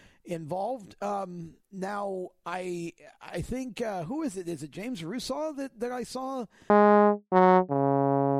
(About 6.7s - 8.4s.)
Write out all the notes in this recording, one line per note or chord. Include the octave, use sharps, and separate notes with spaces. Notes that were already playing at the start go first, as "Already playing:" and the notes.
Already playing: G#3
F#3
C#3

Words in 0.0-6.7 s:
involved. Um, now, I I think uh, who is it? Is it James Russo that that I saw